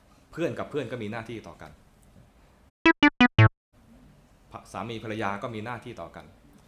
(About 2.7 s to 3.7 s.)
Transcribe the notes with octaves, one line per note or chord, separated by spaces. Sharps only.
E4
D4
B3
A2